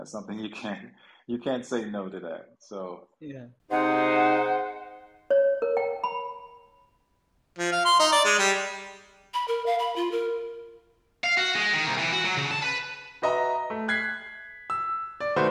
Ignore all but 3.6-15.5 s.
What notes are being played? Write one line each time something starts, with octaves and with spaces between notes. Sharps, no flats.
C3 D#4 G#4 C5 F#5
C#5
A#4
G5
B5
F3
F5
C6
D#4
D5
G#3
G3
B5
A#4
F5
B5
F4
A#4
F5
F#4
G#3
D#3
C2
E3
F#4
F#3
C#3
A5
B4
F#4 B4 D#5 E5 A#5
A3
F#6 G#6 B6 C7
E6
D5
D#3 A3 F#4 B4 C5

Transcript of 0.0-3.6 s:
That's something you can't you can't say no to that. So Yeah.